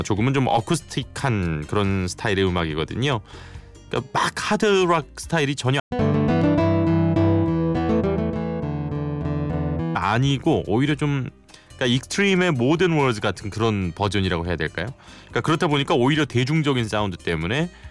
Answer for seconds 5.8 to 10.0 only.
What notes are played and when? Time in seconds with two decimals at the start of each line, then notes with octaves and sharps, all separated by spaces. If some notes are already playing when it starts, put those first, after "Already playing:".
5.92 B3
5.99 G2 D3 A3
6.14 A3
6.28 G2 E3 B3
6.43 D4
6.58 G2 E3 E4
6.87 G2 E3
7.16 G2 E3 E4
7.46 E2 E3
7.75 E2 E3 B3
7.89 A3
8.03 E2 E3 G3
8.18 A3
8.33 E2 E3 A3
8.62 E2 D3
8.92 E2 D3
9.21 E2 D3
9.50 E2 D3 B3
9.79 E3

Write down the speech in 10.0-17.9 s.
아니고 오히려 좀 그러니까 익스트림의 More Than Words 같은 그런 버전이라고 해야 될까요? 그러니까 그렇다 보니까 오히려 대중적인 사운드 때문에